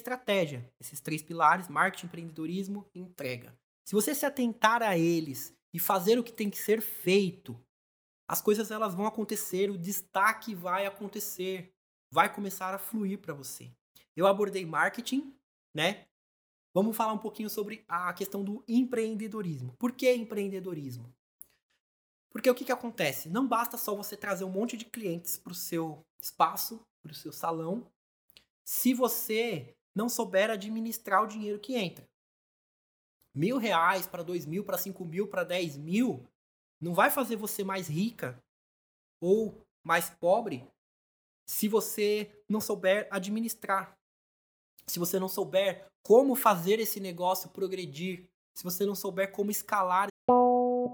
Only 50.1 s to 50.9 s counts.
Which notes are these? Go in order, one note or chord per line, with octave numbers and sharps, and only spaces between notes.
B3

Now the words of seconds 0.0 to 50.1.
estratégia. Esses três pilares: marketing, empreendedorismo e entrega. Se você se atentar a eles e fazer o que tem que ser feito, as coisas elas vão acontecer, o destaque vai acontecer vai começar a fluir para você. Eu abordei marketing, né? Vamos falar um pouquinho sobre a questão do empreendedorismo. Por que empreendedorismo? Porque o que, que acontece? Não basta só você trazer um monte de clientes para o seu espaço, para o seu salão, se você não souber administrar o dinheiro que entra. Mil reais para dois mil, para cinco mil, para dez mil, não vai fazer você mais rica ou mais pobre se você não souber administrar. Se você não souber como fazer esse negócio progredir, se você não souber como escalar